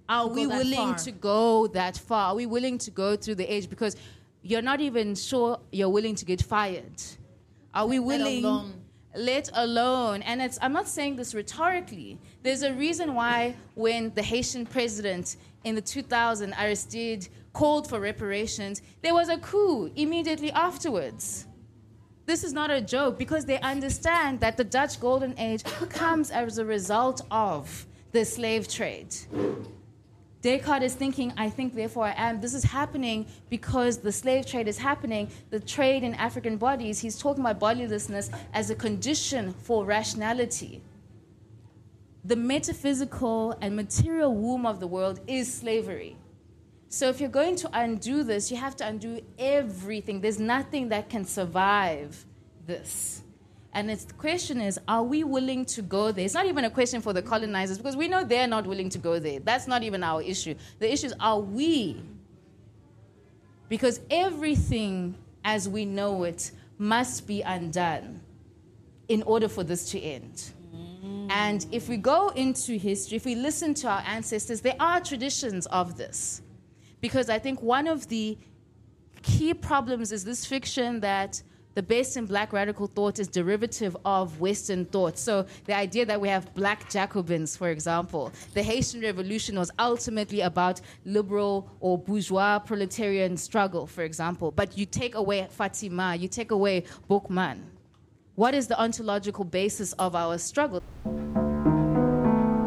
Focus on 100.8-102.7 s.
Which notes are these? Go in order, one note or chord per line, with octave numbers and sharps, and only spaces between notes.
D2
D2
D#3
B3
A3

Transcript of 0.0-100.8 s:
Are to go we that willing far? to go that far? Are we willing to go through the age? Because you're not even sure you're willing to get fired. Are we Let willing? alone- Let alone, and it's, I'm not saying this rhetorically. There's a reason why when the Haitian president in the 2000 Aristide called for reparations, there was a coup immediately afterwards. This is not a joke because they understand that the Dutch Golden Age comes as a result of the slave trade. Descartes is thinking, I think, therefore I am. This is happening because the slave trade is happening, the trade in African bodies. He's talking about bodilessness as a condition for rationality. The metaphysical and material womb of the world is slavery. So if you're going to undo this, you have to undo everything. There's nothing that can survive this. And it's, the question is, are we willing to go there? It's not even a question for the colonizers because we know they're not willing to go there. That's not even our issue. The issue is, are we? Because everything as we know it must be undone in order for this to end. Mm. And if we go into history, if we listen to our ancestors, there are traditions of this. Because I think one of the key problems is this fiction that the best in black radical thought is derivative of Western thought. So the idea that we have black Jacobins, for example, the Haitian Revolution was ultimately about liberal or bourgeois proletarian struggle, for example. But you take away Fatiman, you take away Boukman. What is the ontological basis of our struggle?